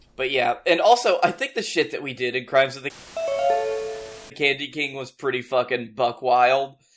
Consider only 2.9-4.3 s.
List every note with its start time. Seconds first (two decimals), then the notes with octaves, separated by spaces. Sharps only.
3.17 E5
3.28 C#5
3.39 F5
3.50 A4